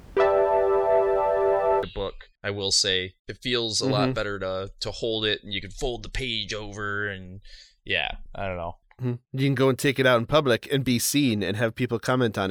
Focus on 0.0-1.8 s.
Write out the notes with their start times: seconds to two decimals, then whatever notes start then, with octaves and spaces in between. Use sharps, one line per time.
0.17 G4 B4 D5 E5 A5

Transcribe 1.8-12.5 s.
a book. I will say it feels a lot Mhm. better to to hold it and you can fold the page over and yeah, I don't know. Mhm. You can go and take it out in public and be seen and have people comment on